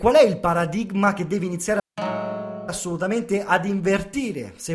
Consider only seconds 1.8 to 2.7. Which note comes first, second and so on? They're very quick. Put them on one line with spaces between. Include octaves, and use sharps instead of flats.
G#3 F#3 A2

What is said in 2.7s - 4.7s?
assolutamente ad invertire se